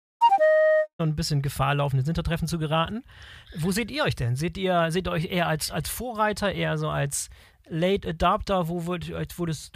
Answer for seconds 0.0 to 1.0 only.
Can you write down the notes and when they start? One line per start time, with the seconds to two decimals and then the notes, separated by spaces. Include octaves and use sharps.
0.22 A#5
0.30 G5
0.39 D#5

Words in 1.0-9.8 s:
und ein bisschen Gefahr laufen, ins Hintertreffen zu geraten. Wo seht ihr euch denn? Seht ihr, seht ihr euch eher als, als Vorreiter, eher so als Late Adapter? Wo würdet, würdest